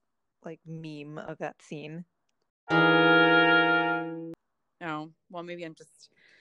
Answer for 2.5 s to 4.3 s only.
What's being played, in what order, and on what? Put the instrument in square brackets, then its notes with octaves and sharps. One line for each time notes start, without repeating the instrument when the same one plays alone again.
[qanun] E3 D#4 G#4 [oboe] A#4 [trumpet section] D5 F5 G#5